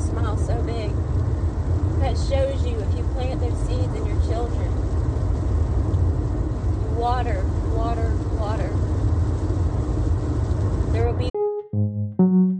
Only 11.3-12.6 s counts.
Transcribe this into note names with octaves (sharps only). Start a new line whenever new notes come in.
G#4
G#2
F#3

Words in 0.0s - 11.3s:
smile so big. That shows you if you plant those seeds in your children, water, water, water be